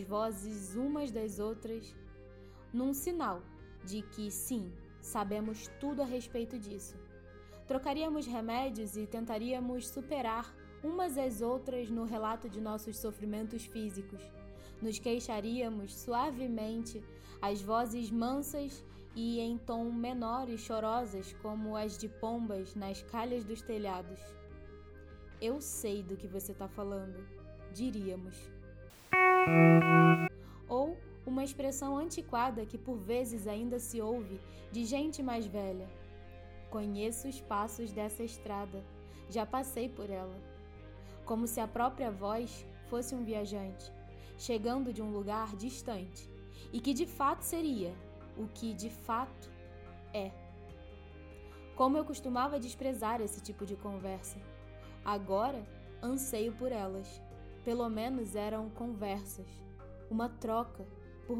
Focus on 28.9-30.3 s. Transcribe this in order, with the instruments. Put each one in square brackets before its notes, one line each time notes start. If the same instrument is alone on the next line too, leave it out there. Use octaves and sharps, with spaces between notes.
[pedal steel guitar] F#4
E3
F#4